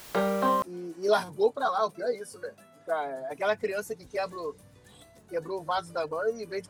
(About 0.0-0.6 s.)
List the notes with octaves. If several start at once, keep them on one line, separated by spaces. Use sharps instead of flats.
G3 A#4
C4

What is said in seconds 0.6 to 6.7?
e, e largou pra lá. O pior é isso, né? Cara, aquela criança que quebra, quebrou o vaso da mãe e em vez de